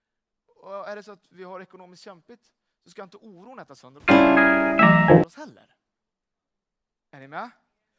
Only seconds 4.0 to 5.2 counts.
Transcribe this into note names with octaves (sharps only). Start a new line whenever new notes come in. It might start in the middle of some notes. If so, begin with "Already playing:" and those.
C#3 G3 C#4 D4 E4 F4
G#4 A#4
E3 F#3 A3 E5 A#5
D#3 F3 G#5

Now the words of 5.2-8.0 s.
oss heller. Är ni med?